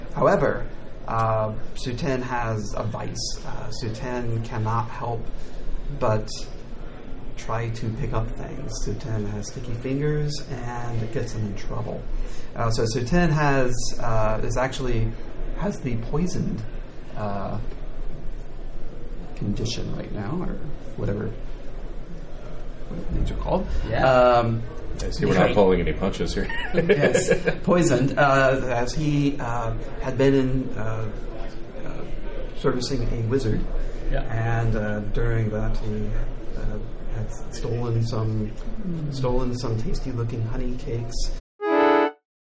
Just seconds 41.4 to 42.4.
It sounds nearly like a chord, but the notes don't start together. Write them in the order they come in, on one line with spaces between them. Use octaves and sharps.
G#4 E4 D4 A4 F#5